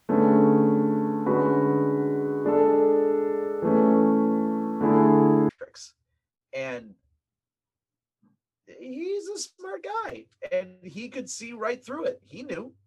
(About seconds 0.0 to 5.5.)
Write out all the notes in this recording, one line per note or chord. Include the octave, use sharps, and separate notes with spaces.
D3 A3 C#4 G#4 B4
D3 G#3 C#4 F#4 B4
G#3 D4 A4
E3 A3 C#4
D3 A3 E4 G#4